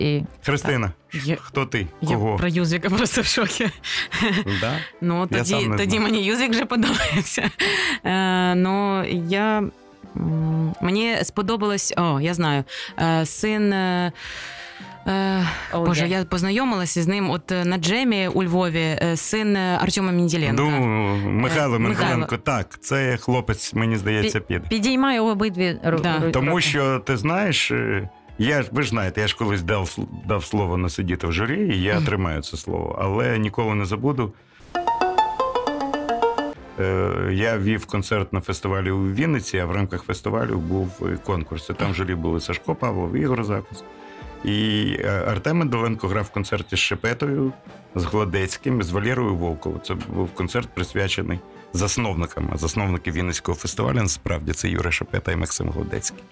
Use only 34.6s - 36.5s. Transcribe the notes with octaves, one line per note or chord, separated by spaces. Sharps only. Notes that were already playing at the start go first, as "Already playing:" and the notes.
F4
A#5
F#4
A5
C5
B4
D4
C#4
D4
A#3
A#4
D4